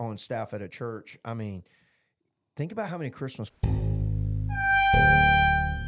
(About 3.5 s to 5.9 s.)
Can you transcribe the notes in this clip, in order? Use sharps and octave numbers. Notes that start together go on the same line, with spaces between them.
G#1
G5
D1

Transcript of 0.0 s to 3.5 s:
on staff at a church, I mean, think about how many Christmas